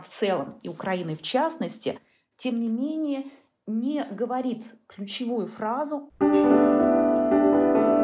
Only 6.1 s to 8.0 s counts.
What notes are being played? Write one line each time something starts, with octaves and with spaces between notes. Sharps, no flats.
D4 G4
B3
A3 D4
B3 E4
D4 G4
B3 E4
A3 D4